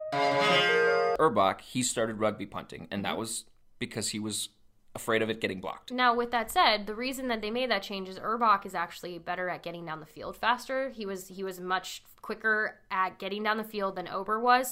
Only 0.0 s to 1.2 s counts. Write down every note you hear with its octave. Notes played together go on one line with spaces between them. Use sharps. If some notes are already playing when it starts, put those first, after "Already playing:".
Already playing: D#5
C#3 F5
D#5
C#3 C#5
G#3
F3 G#4
A#4
C#5